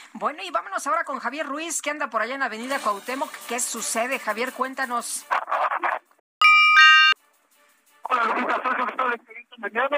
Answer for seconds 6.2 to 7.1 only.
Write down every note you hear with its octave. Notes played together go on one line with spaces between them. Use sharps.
D#6 D7
G6 A#6 F7